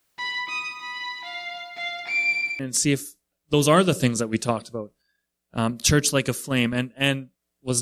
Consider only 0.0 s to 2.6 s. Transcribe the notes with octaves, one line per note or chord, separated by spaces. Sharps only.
B5
D#6
B5
F5
F5
D7